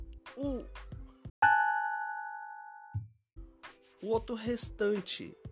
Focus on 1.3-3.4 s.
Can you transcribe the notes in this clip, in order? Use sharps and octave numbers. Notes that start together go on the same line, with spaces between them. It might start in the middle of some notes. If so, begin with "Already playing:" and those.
G#5 A5 F#6 G#6